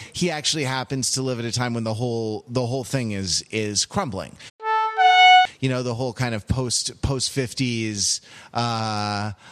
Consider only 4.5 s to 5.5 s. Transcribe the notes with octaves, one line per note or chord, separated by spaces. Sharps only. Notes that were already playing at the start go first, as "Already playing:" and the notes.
A4
F#5